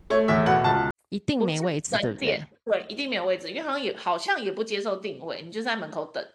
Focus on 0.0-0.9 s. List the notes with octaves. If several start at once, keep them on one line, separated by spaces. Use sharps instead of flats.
A3 C#5
E2 E5
B2 F#5
C#2 A5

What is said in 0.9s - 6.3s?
一定没位置，对不对？对，一定没有位置，因为好像也好像也不接受定位，你就在门口等。